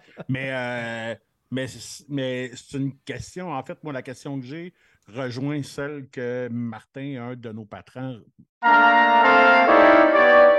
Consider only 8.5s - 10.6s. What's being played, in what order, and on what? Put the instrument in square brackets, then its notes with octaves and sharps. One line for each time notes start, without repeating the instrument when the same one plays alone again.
[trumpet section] A3 A#3 D4 F5 A#5
A3 A#3 C4 A4 C5 F5
D#4 E4 G4 C#5 D5
B3 G4 C#5 D5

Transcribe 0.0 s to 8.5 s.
Mais, euh, mais, c'est- une question, en fait, moi, la question que j'ai rejoint celle que Martin, un de nos patrons,